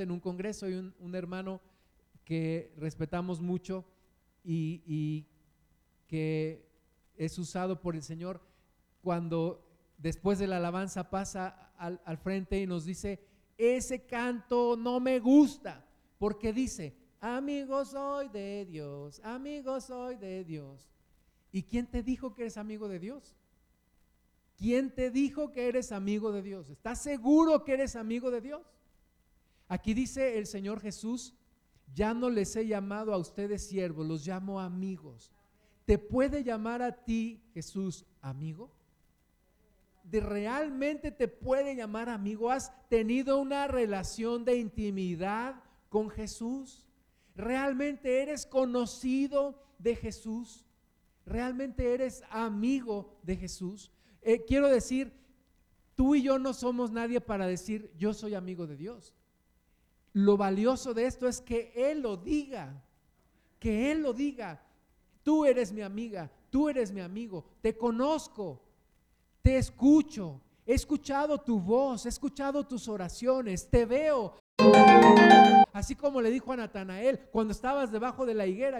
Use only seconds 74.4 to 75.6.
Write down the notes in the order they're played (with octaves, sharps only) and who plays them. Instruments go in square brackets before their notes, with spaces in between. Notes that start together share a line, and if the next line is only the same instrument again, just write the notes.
[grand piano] G#3 [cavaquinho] C5
[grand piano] G#3 [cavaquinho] G5
[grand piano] A#3 [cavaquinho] F4
[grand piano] G#3 [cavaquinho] A#5
[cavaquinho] F4
G5
G5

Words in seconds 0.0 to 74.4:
en un congreso y un, hermano que respetamos mucho y, que es usado por el Señor cuando después de la alabanza pasa al, frente y nos dice, ese canto no me gusta, porque dice, amigo soy de Dios, amigo soy de Dios. ¿Y quién te dijo que eres amigo de Dios? ¿Quién te dijo que eres amigo de Dios? ¿Estás seguro que eres amigo de Dios? Aquí dice el Señor Jesús, ya no les he llamado a ustedes siervos, los llamo amigos. ¿Te puede llamar a ti Jesús amigo? de realmente te puede llamar amigo? ¿Has tenido una relación de intimidad con Jesús? ¿Realmente eres conocido de Jesús? ¿Realmente eres amigo de Jesús? Eh, quiero decir, tú y yo no somos nadie para decir yo soy amigo de Dios. Lo valioso de esto es que Él lo diga, que Él lo diga. Tú eres mi amiga, tú eres mi amigo, te conozco, te escucho, he escuchado tu voz, he escuchado tus oraciones, te veo,